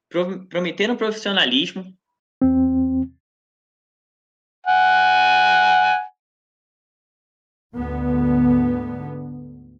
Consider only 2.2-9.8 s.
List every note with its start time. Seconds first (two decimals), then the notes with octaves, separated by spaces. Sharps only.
2.42 E2 C4
4.66 F#5 G#5
7.74 D2 G#2 D3 B3